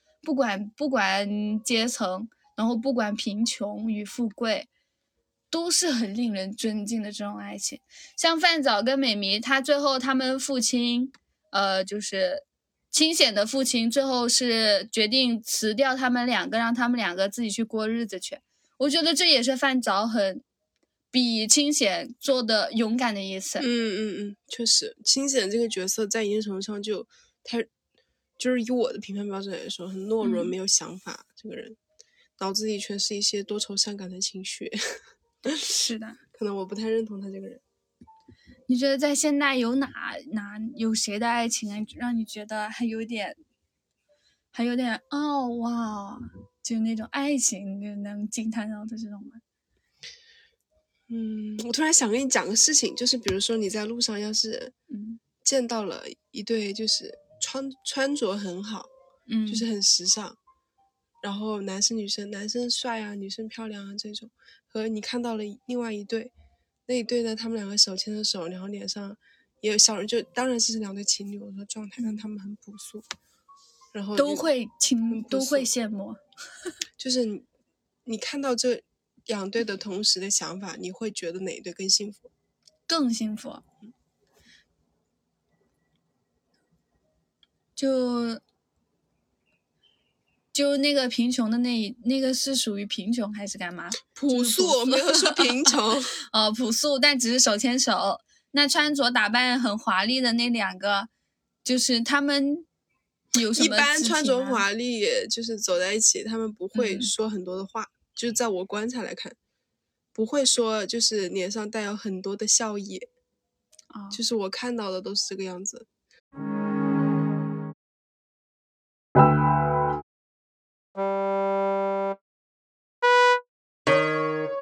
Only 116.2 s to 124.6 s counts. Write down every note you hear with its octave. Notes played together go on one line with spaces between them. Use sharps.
D#3 G#3 C#4
D2 B4 G5 E6
G3
B4
D#3 C#5